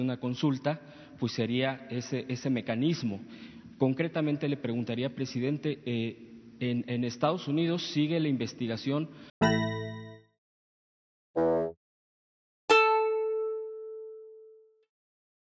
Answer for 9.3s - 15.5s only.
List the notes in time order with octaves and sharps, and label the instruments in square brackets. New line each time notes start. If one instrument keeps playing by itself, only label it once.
[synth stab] A1 A2 A3 B5 A#6
[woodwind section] E2
[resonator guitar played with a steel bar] A4 A5